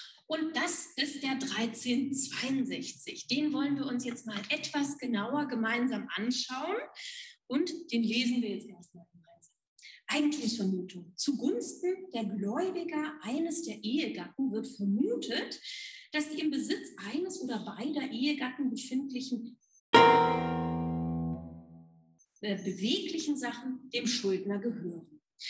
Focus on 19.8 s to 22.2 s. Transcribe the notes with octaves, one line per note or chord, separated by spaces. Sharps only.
E2 C4 A#4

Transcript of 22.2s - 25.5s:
äh, beweglichen Sachen dem Schuldner gehören.